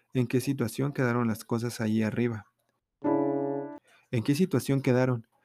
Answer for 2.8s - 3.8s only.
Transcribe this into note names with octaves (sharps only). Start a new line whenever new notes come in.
C#3 D4 E4